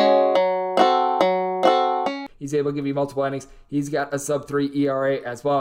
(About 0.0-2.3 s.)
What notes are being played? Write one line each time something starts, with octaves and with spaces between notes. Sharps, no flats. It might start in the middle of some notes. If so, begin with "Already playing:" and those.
Already playing: G#3 C#4 F#4 C#5
F#3
C4 F#4 A4
F#3
C4 F#4 A4
C#4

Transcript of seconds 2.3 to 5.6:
he's able to give you multiple innings. He's got a sub 3 ERA as well.